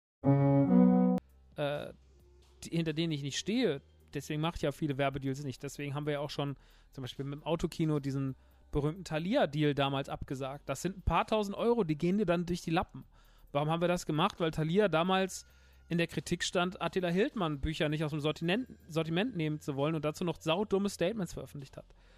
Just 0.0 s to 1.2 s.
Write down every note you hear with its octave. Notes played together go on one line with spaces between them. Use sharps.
C#3 C#4
F#3 B3